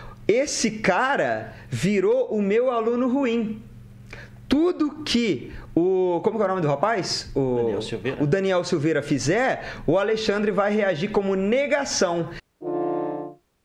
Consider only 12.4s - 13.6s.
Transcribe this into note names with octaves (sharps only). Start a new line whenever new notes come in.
D3 F3 D#4 F4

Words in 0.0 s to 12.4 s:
esse cara virou o meu aluno ruim tudo que o. Como é o nome do rapaz? O Daniel Silveira. O Daniel Silveira fizer, o Alexandre vai reagir como negação.